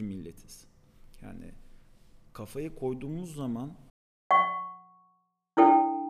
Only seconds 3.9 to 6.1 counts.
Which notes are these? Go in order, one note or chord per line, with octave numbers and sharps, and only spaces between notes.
F#5 C#6
D4 E4 A4 G5